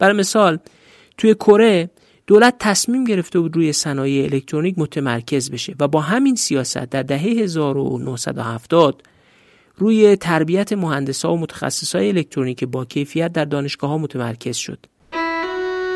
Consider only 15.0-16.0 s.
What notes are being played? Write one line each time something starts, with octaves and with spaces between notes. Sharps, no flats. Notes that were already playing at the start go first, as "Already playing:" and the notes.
E4
F#4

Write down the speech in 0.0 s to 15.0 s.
برای مثال توی کره دولت تصمیم گرفته بود روی صنایع الکترونیک متمرکز بشه و با همین سیاست در دهه 1970 روی تربیت مهندسا و متخصصای الکترونیک با کیفیت در دانشگاه ها متمرکز شد.